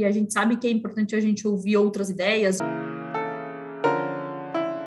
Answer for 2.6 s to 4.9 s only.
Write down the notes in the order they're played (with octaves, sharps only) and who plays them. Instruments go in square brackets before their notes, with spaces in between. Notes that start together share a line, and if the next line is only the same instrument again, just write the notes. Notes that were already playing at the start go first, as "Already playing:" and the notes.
Already playing: [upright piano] C#3 E3 A#3 E4 [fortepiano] A#4
[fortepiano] A4
[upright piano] D3 F3 C#4 [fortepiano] A#4
[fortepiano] E4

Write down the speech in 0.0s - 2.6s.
a gente sabe que é importante a gente ouvir outras ideias